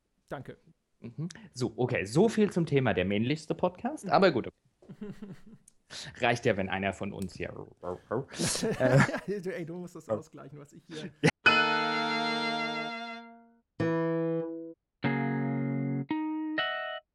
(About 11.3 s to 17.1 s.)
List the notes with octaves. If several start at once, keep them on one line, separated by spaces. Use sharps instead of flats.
D#3 A#3 A4 F5 F#6 D#7
E3
C#3 F#3 A#3 G#4
D#4
D#5 E5 F#5